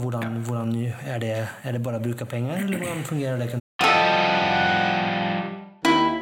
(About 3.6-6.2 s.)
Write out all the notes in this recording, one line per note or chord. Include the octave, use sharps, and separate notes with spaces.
F3 G3 A4 D#5 F#5
D#2 E4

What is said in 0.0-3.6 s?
Hvordan, hvordan er, det, er, det, bare å bruke penger, eller hvordan fungerer det?